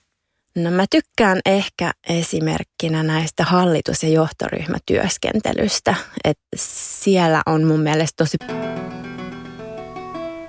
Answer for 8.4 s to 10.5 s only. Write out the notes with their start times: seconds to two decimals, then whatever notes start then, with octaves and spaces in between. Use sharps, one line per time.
8.41 B3
8.49 E2 B2 A3
8.62 G3
8.76 F#3
8.90 F#3
9.04 G3
9.18 F#3
9.32 G3
9.45 G3
9.59 A3
9.78 F#4
9.96 F#4
10.14 E4